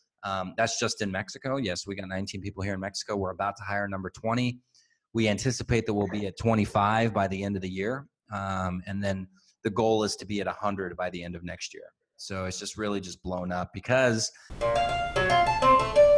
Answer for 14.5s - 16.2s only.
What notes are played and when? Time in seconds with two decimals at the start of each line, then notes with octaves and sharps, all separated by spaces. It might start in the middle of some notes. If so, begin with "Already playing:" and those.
14.61 A#2
14.75 F5
14.89 F5
15.16 F#3
15.30 F4
15.47 A5
15.62 C4
15.79 A3
15.96 D5